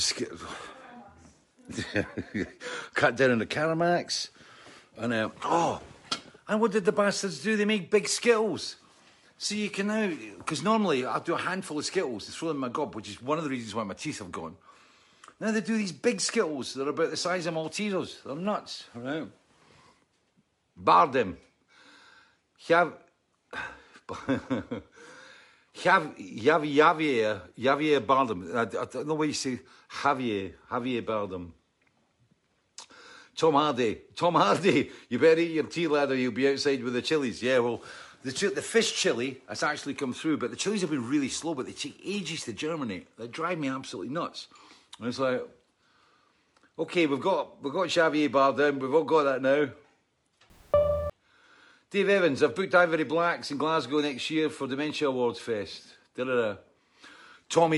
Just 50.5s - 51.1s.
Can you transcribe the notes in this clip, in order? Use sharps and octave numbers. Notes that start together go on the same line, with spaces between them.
E2 D5